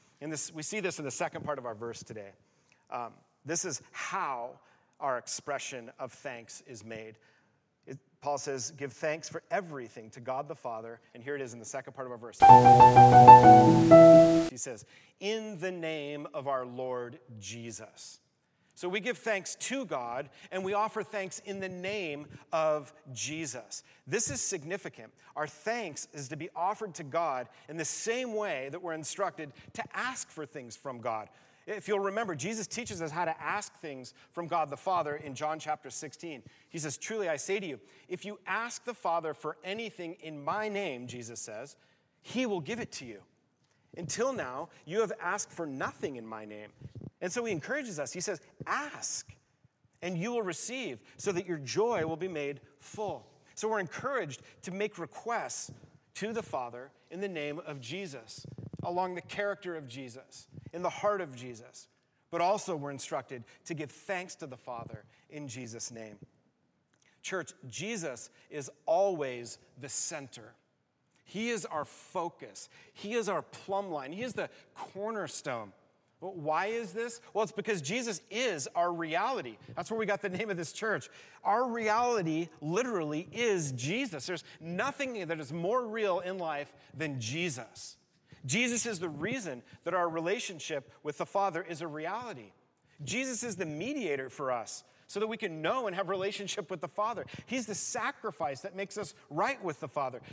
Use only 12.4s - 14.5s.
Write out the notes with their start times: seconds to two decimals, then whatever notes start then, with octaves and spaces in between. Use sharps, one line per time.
12.42 G5
12.49 B2 A5
12.65 G5
12.73 B2
12.80 A5
12.96 B2 G5
13.12 F#5
13.20 B2
13.28 A5
13.43 A2 F#5
13.67 E3
13.91 E3 E5
14.14 E3